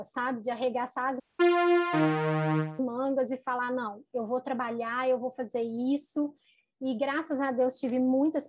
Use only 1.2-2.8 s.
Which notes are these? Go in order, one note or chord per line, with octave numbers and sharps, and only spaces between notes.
F4
D#3